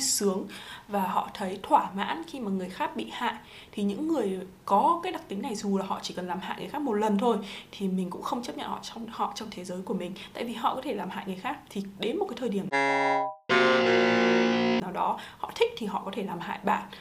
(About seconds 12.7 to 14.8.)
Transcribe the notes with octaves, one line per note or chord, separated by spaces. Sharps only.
C#3
D#5 G5 B5
C3 A#3 F#4 C5 F5
A#2